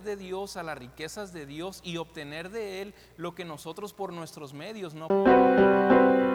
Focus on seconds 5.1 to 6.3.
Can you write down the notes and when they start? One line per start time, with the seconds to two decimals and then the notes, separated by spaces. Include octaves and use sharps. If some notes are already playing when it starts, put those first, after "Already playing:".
Already playing: G3
5.25 C4 F#4 B4
5.58 G3
5.90 C4 F#4 B4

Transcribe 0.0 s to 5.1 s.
de Dios, a las riquezas de Dios y obtener de Él lo que nosotros por nuestros medios no